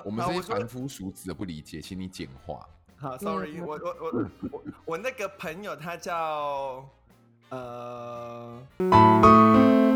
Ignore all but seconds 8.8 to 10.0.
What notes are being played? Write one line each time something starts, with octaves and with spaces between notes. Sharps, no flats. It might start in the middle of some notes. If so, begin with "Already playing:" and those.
Already playing: F#3
A2 A5 B5
A3 C#6 D#6
C4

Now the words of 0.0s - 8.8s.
我们这些凡夫俗子的不理解，请你简化。好，sorry，我我我 我我那个朋友他叫 呃